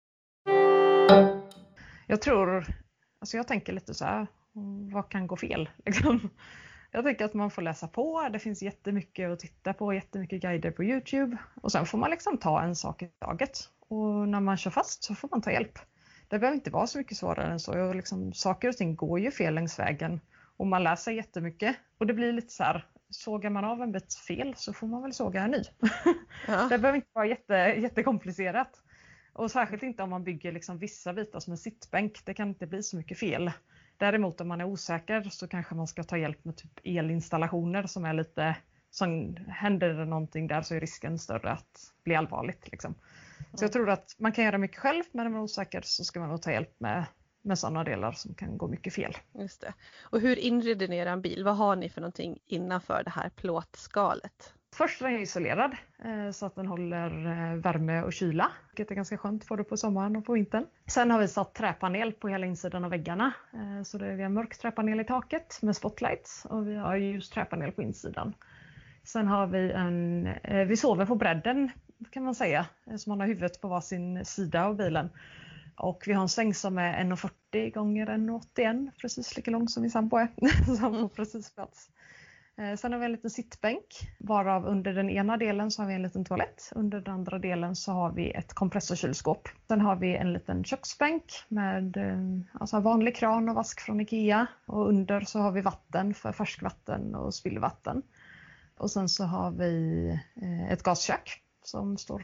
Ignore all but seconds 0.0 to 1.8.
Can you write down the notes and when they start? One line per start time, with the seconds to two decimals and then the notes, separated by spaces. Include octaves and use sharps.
0.47 D3 F3 G4
1.09 G3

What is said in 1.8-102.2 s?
Jag tror, alltså jag tänker lite så här, vad kan gå fel liksom? Jag tycker att man får läsa på. Det finns jättemycket att titta på, jättemycket guider på Youtube. Och sen får man liksom ta en sak i taget. Och när man kör fast så får man ta hjälp. Det behöver inte vara så mycket svårare än så. Och liksom, saker och ting går ju fel längs vägen. Och man lär sig jättemycket. Och det blir lite så här, sågar man av en bit fel så får man väl såga en ny. Ja. det behöver inte vara jätte, jättekomplicerat. Och särskilt inte om man bygger liksom vissa bitar som en sittbänk. Det kan inte bli så mycket fel. Däremot om man är osäker så kanske man ska ta hjälp med typ elinstallationer som är lite Sen händer det någonting där så är risken större att bli allvarligt. Liksom. Så jag tror att man kan göra mycket själv men är man osäker så ska man nog ta hjälp med, med sådana delar som kan gå mycket fel. Just det. Och hur inreder ni er bil? Vad har ni för någonting innanför det här plåtskalet? Först är den isolerad eh, så att den håller eh, värme och kyla, vilket är ganska skönt både på sommaren och på vintern. Sen har vi satt träpanel på hela insidan av väggarna. Eh, så det är, vi har mörk träpanel i taket med spotlights och vi har ljus träpanel på insidan. Sen har vi en, vi sover på bredden kan man säga, så man har huvudet på varsin sida av bilen. Och vi har en säng som är 1,40 gånger 1,81, precis lika lång som min sambo är. så han får precis plats. Eh, sen har vi en liten sittbänk varav under den ena delen så har vi en liten toalett. Under den andra delen så har vi ett kompressorkylskåp. Sen har vi en liten köksbänk med eh, alltså vanlig kran och vask från Ikea. Och under så har vi vatten för färskvatten och spillvatten. Och sen så har vi eh, ett gaskök som står